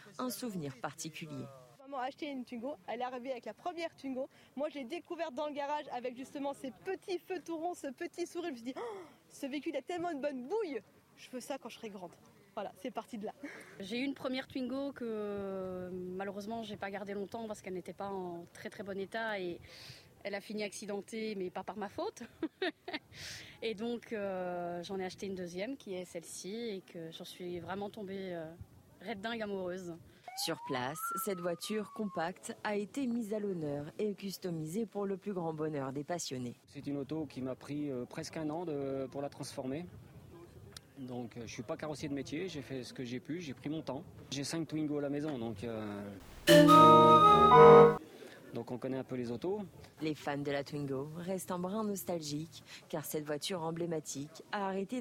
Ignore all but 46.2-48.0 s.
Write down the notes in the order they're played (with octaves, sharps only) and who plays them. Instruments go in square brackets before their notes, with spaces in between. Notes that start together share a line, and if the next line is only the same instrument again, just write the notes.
[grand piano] E3 D4 [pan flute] D5
[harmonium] A#2 D#4 [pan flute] D#6
[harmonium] D#2 G#4
[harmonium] E2 G#3 F#5 [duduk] D#3 [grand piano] B5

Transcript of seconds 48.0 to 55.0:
donc on connaît un peu les autos. Les fans de la Twingo restent un brin nostalgique car cette voiture emblématique a arrêté